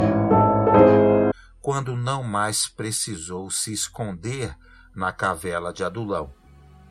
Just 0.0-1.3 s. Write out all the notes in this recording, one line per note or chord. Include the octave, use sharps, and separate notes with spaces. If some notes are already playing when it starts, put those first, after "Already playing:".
Already playing: A1 G#2 E3 C#5
A1 G#2 E3 A4
A4
G#1 G#2 E3 G#4 C5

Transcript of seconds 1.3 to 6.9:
quando não mais precisou se esconder na cavela de Adulão,